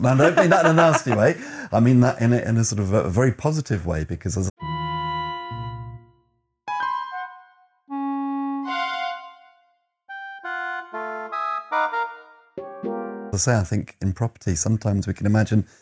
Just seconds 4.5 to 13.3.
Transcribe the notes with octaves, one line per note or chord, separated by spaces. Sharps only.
D#2 D#3 E3 F4 B5
C2 A#2
G#5 B5
C6 G6
F#5
C#4
F5 F#5 C6
G5
F4 F#5
A3 F4
E5 G#5 D#6
D#4 B4 F5 F#5 A#5 D6
A#4 F5 A#5
G4 C#5
G#3 B3 F4 G4 A#4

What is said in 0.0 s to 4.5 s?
And I don't mean that in a nasty way. I mean that in a, in a sort of a, very positive way, because as